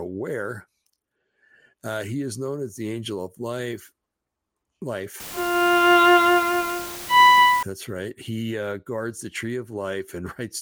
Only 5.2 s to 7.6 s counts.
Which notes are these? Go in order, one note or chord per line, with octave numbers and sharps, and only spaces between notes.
F4
B5